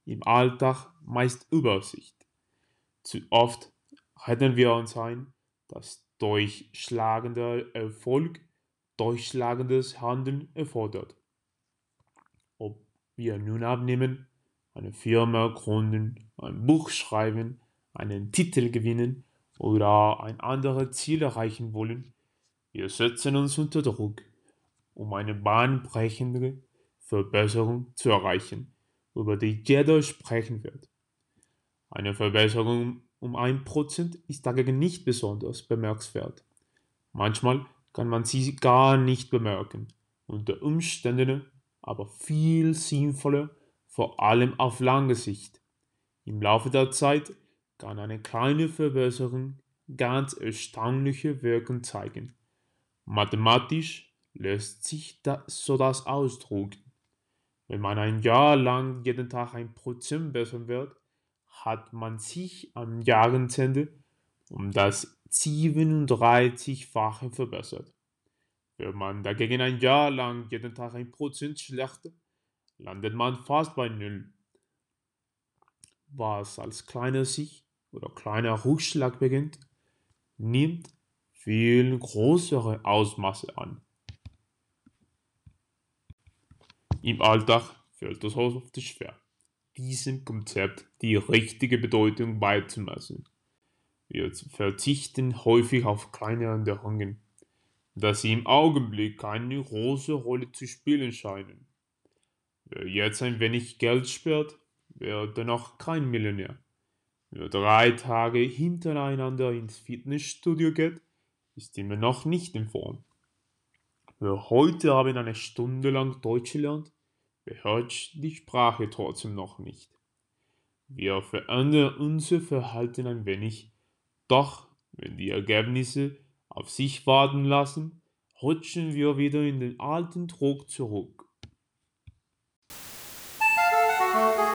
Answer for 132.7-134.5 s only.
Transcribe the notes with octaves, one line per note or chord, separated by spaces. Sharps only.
A5
F5
A4
F#5
F#4
A3
G#4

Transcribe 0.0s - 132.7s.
im Alltag meist übersieht. Zu oft reden wir uns ein, dass durchschlagender Erfolg durchschlagendes Handeln erfordert. Ob wir nun abnehmen, eine Firma gründen, ein Buch schreiben, einen Titel gewinnen oder ein anderes Ziel erreichen wollen, wir setzen uns unter Druck, um eine bahnbrechende Verbesserung zu erreichen, über die jeder sprechen wird. Eine Verbesserung um ein Prozent ist dagegen nicht besonders bemerkenswert. Manchmal kann man sie gar nicht bemerken, unter Umständen aber viel sinnvoller, vor allem auf lange Sicht. Im Laufe der Zeit kann eine kleine Verbesserung ganz erstaunliche Wirkung zeigen. Mathematisch lässt sich das so das ausdrücken. Wenn man ein Jahr lang jeden Tag ein Prozent besser wird, hat man sich am Jahresende um das 37-fache verbessert. Wenn man dagegen ein Jahr lang jeden Tag ein Prozent schlechter, landet man fast bei Null. Was als kleiner Sieg oder kleiner Rückschlag beginnt, nimmt viel größere Ausmaße an. Im Alltag fällt es oft schwer diesem Konzept die richtige Bedeutung beizumessen. Wir verzichten häufig auf kleine Änderungen, da sie im Augenblick keine große Rolle zu spielen scheinen. Wer jetzt ein wenig Geld spart, wird dennoch kein Millionär. Wer drei Tage hintereinander ins Fitnessstudio geht, ist immer noch nicht in Form. Wer heute Abend eine Stunde lang Deutsch lernt, beherrscht die Sprache trotzdem noch nicht. Wir verändern unser Verhalten ein wenig, doch wenn die Ergebnisse auf sich warten lassen, rutschen wir wieder in den alten Druck zurück.